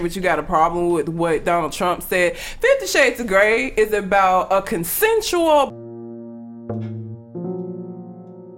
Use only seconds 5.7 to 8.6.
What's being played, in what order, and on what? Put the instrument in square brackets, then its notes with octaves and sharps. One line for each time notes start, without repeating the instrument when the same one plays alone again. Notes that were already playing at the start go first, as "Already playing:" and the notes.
Already playing: [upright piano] A#2 A#3
[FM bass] A2
[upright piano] F3
F#3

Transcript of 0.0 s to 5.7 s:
but you got a problem with what Donald Trump said. Fifty Shades of Grey is about a consensual